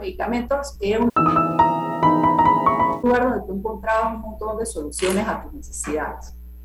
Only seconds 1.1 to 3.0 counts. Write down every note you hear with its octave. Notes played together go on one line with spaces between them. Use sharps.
E3 B3 D#4 E6
D#6
E6
A#5
E3 B3 D#4 B5
B5
A#5
B5
C#6
B5